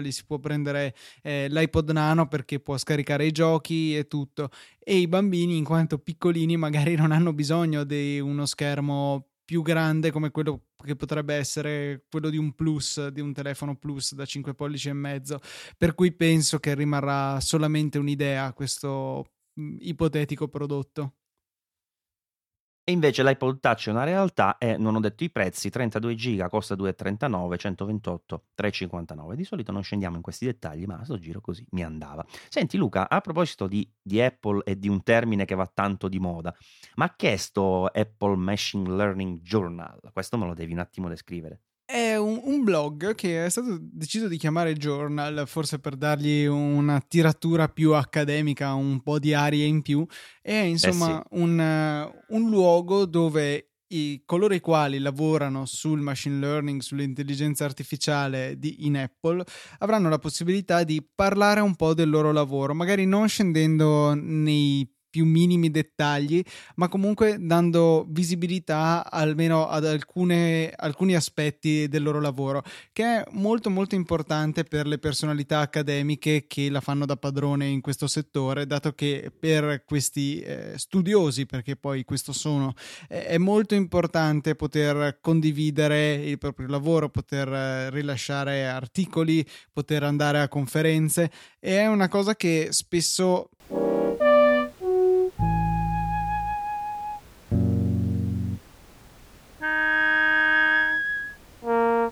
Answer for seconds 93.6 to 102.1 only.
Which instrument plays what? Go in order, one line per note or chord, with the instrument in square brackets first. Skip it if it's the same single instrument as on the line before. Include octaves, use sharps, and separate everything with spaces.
[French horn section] E3 G3 A#3 C#4 D#4 A#4
B3 D5
F#4
[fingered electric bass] A1 E3 [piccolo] G#5
[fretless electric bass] F#2 A#2
[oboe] D#4 [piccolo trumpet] G#6
[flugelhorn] A#3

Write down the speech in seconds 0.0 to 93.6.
li si può prendere eh, l'iPod Nano perché può scaricare i giochi e tutto. E i bambini, in quanto piccolini, magari non hanno bisogno di uno schermo più grande come quello che potrebbe essere quello di un plus, di un telefono plus da 5 pollici e mezzo, per cui penso che rimarrà solamente un'idea questo mm, ipotetico prodotto. E invece l'iPod Touch è una realtà e non ho detto i prezzi, 32 giga costa 2,39, 128 3,59. Di solito non scendiamo in questi dettagli, ma a sto giro così mi andava. Senti Luca, a proposito di, di Apple e di un termine che va tanto di moda, ma che è sto Apple Machine Learning Journal? Questo me lo devi un attimo descrivere. È un, un, blog che è stato deciso di chiamare Journal, forse per dargli una tiratura più accademica, un po' di aria in più. È insomma eh sì. un, un luogo dove i, coloro i quali lavorano sul machine learning, sull'intelligenza artificiale di, in Apple, avranno la possibilità di parlare un po' del loro lavoro, magari non scendendo nei più minimi dettagli, ma comunque dando visibilità almeno ad alcune, alcuni aspetti del loro lavoro, che è molto molto importante per le personalità accademiche che la fanno da padrone in questo settore, dato che per questi eh, studiosi, perché poi questo sono, eh, è molto importante poter condividere il proprio lavoro, poter eh, rilasciare articoli, poter andare a conferenze, e è una cosa che spesso